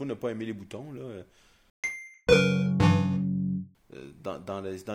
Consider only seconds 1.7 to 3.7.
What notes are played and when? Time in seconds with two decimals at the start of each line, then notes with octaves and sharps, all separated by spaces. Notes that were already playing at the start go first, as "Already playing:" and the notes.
1.84 C7
2.29 F#2 C#3 A#4 B4
2.80 G2 E3